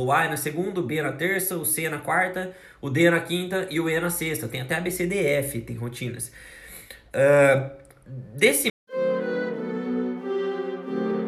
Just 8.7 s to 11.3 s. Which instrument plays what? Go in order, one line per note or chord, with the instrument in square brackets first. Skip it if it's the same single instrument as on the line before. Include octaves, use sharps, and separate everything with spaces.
[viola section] D#3 F#3 A3 C4 C5
B4
F#3 B3 A4
F#3 C4 G4
D#3 F#3 A3 C4 G4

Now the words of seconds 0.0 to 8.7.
o A é na segunda, o B é na terça, o C é na quarta, o D é na quinta e o E é na sexta. Tem até ABCDF, tem rotinas. Uh, desse